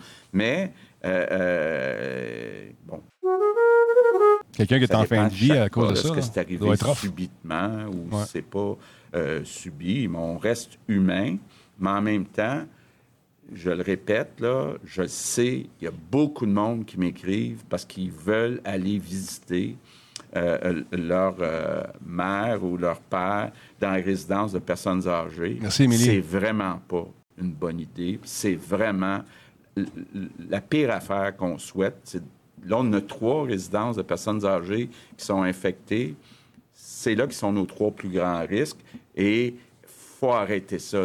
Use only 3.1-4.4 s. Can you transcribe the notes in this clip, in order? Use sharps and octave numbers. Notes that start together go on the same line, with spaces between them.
F#4
G#4
A#4
A#4
B4
A#4
F#4
G#4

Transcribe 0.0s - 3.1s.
Mais, euh, bon.